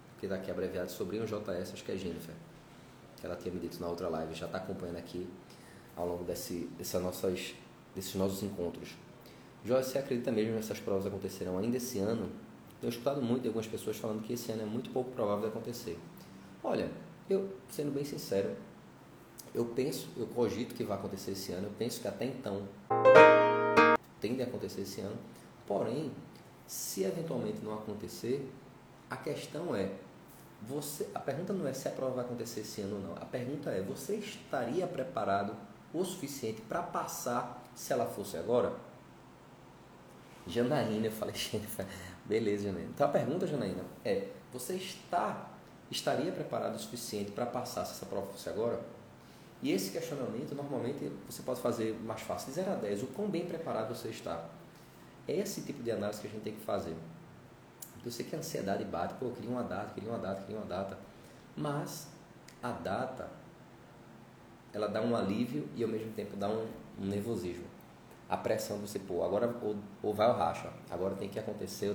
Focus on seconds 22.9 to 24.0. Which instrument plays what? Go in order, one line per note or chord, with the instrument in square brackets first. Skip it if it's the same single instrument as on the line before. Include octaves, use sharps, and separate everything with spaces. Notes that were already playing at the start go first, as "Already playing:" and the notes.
Already playing: [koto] A#2 G#3 C4
[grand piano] C5
[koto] A#3 D#4 G#4 [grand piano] A#4 D#5
[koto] A#3 D#4 G#4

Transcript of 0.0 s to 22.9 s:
que daqui é abreviado sobrinho JS, acho que é Jennifer. Que ela tinha me dito na outra live, já está acompanhando aqui ao longo desse, dessas nossas, desses nossos encontros. Jorge, você acredita mesmo que essas provas acontecerão ainda esse ano? Tenho escutado muito de algumas pessoas falando que esse ano é muito pouco provável de acontecer. Olha, eu, sendo bem sincero, eu penso, eu cogito que vai acontecer esse ano, eu penso que até então